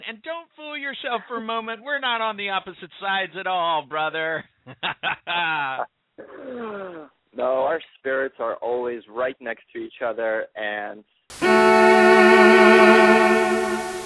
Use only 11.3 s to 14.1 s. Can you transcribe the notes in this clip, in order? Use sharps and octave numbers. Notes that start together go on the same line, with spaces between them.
A3 F#4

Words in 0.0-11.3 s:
And don't fool yourself for a moment. We're not on the opposite sides at all, brother. no, our spirits are always right next to each other, and